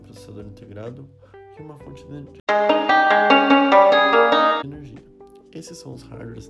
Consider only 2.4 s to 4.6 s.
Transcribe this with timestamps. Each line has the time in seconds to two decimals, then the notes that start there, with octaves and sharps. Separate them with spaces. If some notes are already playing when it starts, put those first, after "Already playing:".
2.49 G#3
2.69 D#4
2.89 G4
3.10 G#3
3.30 C#4
3.50 C#4
3.72 G3
3.92 G#4
4.13 A#3
4.32 D#4